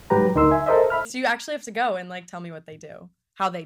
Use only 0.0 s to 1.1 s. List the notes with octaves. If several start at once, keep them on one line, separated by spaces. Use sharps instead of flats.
G#2 F#3 G4 B4 A#5
D2 D#4 A#4 C6 E6
E5 G#5
A4 A#4 C5 D#5 E5
E5 B5 F6